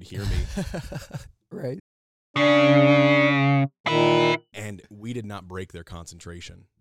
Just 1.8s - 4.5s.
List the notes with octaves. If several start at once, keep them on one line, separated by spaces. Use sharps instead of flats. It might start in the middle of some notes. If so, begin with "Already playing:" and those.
C#3 D4
A#2 D#3 E4 B4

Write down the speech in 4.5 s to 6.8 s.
and we did not break their concentration.